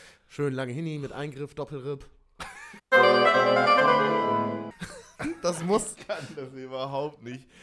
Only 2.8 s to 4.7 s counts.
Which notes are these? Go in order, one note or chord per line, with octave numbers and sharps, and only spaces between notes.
B2 G#3 B3 C5
D5
D5
E5
B2 G#3 C4 C5
D5
F5
D5
D3 A3 C4 C5
B4
G#4
E4
A2 G#3 B3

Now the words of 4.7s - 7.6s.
Das muss. kann das überhaupt nicht.